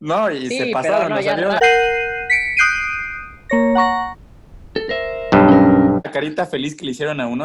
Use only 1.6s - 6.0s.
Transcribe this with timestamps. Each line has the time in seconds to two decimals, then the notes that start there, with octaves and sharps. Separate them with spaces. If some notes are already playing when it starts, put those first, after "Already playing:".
1.61 A#4 F#5 F#6 G6 C7 D#7
2.30 B6 C#7 D7
2.57 D#6 F#6 G6 C7 D7 D#7
3.50 A#3 C#5 A#6
3.75 F#5 A#5 C#6 A#6
4.76 A4
4.89 A#4 C5 E5
5.32 B1 G2
5.49 C#4 A#4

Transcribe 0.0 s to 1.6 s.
No, y Sí, se pasaron, no, nos salieron no.